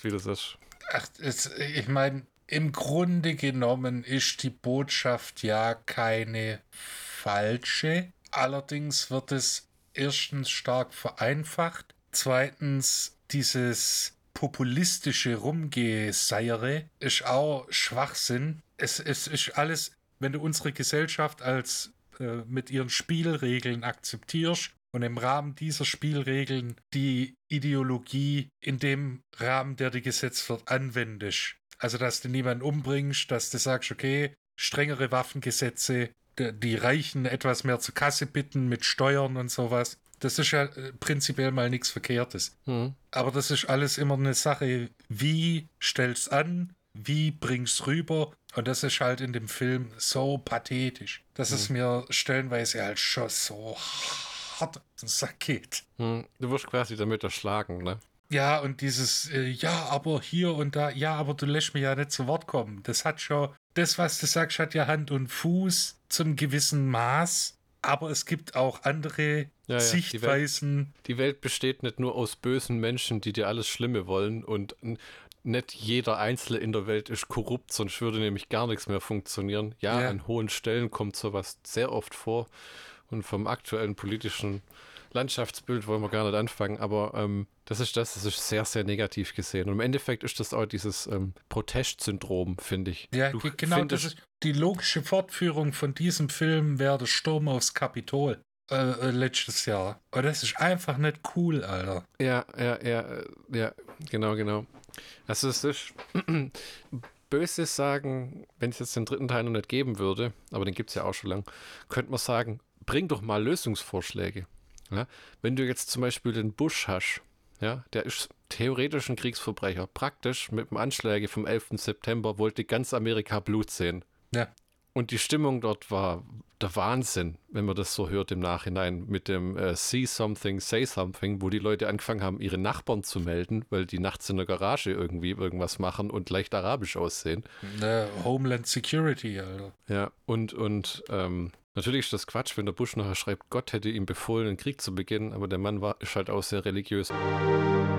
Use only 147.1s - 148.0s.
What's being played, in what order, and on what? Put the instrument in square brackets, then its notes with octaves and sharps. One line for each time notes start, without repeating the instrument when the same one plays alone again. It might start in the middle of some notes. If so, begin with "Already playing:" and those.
Already playing: [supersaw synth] G2 D#3 G4 A#4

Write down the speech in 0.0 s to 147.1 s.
wie das ist? Ach, es, ich meine, im Grunde genommen ist die Botschaft ja keine falsche. Allerdings wird es erstens stark vereinfacht, zweitens dieses populistische Rumgeseiere ist auch Schwachsinn. Es, es ist alles, wenn du unsere Gesellschaft als äh, mit ihren Spielregeln akzeptierst und im Rahmen dieser Spielregeln die Ideologie in dem Rahmen, der dir gesetzt wird, anwendest. Also, dass du niemanden umbringst, dass du sagst, okay, strengere Waffengesetze, die Reichen etwas mehr zur Kasse bitten mit Steuern und sowas. Das ist ja äh, prinzipiell mal nichts Verkehrtes. Hm. Aber das ist alles immer eine Sache, wie stellst an, wie bringst rüber. Und das ist halt in dem Film so pathetisch, dass hm. es mir stellenweise halt schon so hart den Sack geht. Hm. Du wirst quasi damit erschlagen, ne? Ja, und dieses, äh, ja, aber hier und da, ja, aber du lässt mich ja nicht zu Wort kommen. Das hat schon, das, was du sagst, hat ja Hand und Fuß zum gewissen Maß. Aber es gibt auch andere ja, Sichtweisen. Die Welt, die Welt besteht nicht nur aus bösen Menschen, die dir alles Schlimme wollen und nicht jeder Einzelne in der Welt ist korrupt, sonst würde nämlich gar nichts mehr funktionieren. Ja, ja, an hohen Stellen kommt sowas sehr oft vor und vom aktuellen politischen Landschaftsbild wollen wir gar nicht anfangen, aber ähm, das ist das, das ist sehr, sehr negativ gesehen. Und im Endeffekt ist das auch dieses ähm, Protestsyndrom, finde ich. Ja, du genau, das ist die logische Fortführung von diesem Film wäre der Sturm aufs Kapitol. Äh, äh, letztes Jahr. Aber das ist einfach nicht cool, Alter. Ja, ja, ja, äh, ja, genau, genau. Also es ist Böses sagen, wenn es jetzt den dritten Teil noch nicht geben würde, aber den gibt es ja auch schon lang, könnte man sagen, bring doch mal Lösungsvorschläge. Ja? Wenn du jetzt zum Beispiel den Bush hast, ja, der ist theoretisch ein Kriegsverbrecher. Praktisch mit dem Anschläge vom 11. September wollte ganz Amerika Blut sehen. Ja. Und die Stimmung dort war der Wahnsinn, wenn man das so hört im Nachhinein mit dem äh, See Something, Say Something, wo die Leute angefangen haben, ihre Nachbarn zu melden, weil die nachts in der Garage irgendwie irgendwas machen und leicht arabisch aussehen. Ne, Homeland Security, Alter. Ja, und, und ähm, Natürlich ist das Quatsch, wenn der Bush nachher schreibt, Gott hätte ihm befohlen, einen Krieg zu beginnen, aber der Mann war, ist halt auch sehr religiös